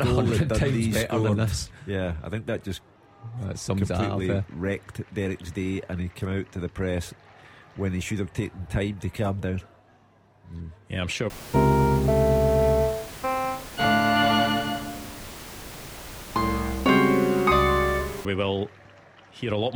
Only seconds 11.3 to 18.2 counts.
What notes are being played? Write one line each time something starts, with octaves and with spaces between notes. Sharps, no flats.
C#2 C3 A#4
A3
C4
A2 D3 D4 F5 F#6
C2 A2 C6
C#3 G3 G#3 C4 F#4 C5 C#5
C#2 D5 C6 D#6 C#7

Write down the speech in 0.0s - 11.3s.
goal that hundred times Dundee better than scored. this. Yeah, I think that just That sums up. completely wrecked Derek's day, and he came out to the press when he should have taken time to calm down. Yeah, I'm sure